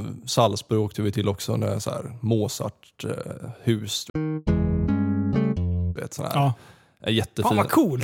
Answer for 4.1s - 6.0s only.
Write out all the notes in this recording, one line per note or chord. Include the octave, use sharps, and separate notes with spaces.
D#3
F#1 E2 E3 G#3
G2 G#3 C#4
C#3 G3 A3
F2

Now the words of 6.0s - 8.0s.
Vet, sån här. Jättefin. Fan vad coolt!